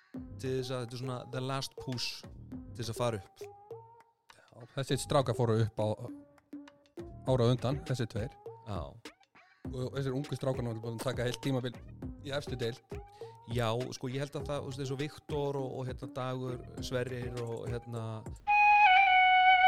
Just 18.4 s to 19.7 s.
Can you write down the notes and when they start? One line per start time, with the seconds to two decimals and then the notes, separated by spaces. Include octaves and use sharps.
18.47 G#5
18.86 F#5
18.97 G5
19.07 F#5